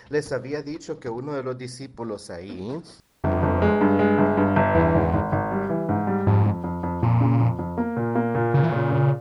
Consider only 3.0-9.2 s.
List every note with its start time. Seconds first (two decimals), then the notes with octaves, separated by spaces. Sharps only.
3.24 G1 F2
3.43 G1
3.62 G#3
3.81 G2
3.99 G#3
4.18 G1
4.37 G2
4.56 G1
4.75 E2 E3
4.95 G#1
5.13 G#1
5.32 G#1
5.51 G3
5.70 E3
5.89 G#2
6.07 G3
6.27 F2 G#2
6.45 F2
6.64 F2
6.83 F2
7.03 F2 A#2
7.21 C#3
7.41 F2
7.59 F2
7.78 A#3
7.97 A#2
8.16 A#3
8.35 A#2
8.54 A#2 C#3
8.63 E3
8.71 A#2 C#3
8.91 A#2